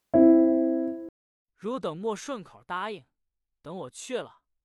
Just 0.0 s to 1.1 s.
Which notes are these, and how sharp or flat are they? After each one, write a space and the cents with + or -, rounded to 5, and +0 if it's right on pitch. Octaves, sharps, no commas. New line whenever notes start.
C4 +0 E4 +0